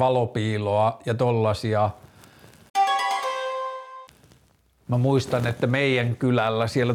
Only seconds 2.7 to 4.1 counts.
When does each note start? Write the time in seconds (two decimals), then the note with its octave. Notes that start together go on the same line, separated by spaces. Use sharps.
2.75 G4
2.87 C#5
2.99 B5
3.11 C6
3.23 C5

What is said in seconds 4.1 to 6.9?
Mä muistan, että meidän kylällä siellä